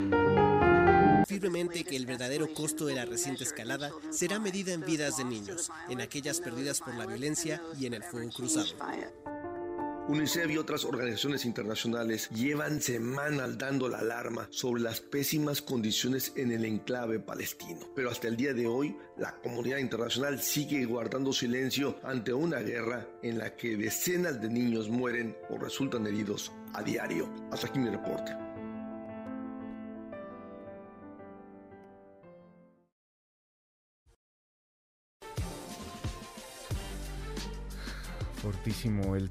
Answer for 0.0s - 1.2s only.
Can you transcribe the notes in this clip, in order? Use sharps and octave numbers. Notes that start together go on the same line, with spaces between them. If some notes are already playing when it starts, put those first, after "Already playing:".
Already playing: G2
A#4
D3 G3 D4 G4
G#4
F1 F4
G4
D#3 G#3 D4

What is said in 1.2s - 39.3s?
firmemente que el verdadero costo de la reciente escalada será medida en vidas de niños, en aquellas perdidas por la violencia y en el fuego cruzado. UNICEF y otras organizaciones internacionales llevan semanas dando la alarma sobre las pésimas condiciones en el enclave palestino. Pero hasta el día de hoy, la comunidad internacional sigue guardando silencio ante una guerra en la que decenas de niños mueren o resultan heridos a diario. Hasta aquí mi reporte. Fortísimo el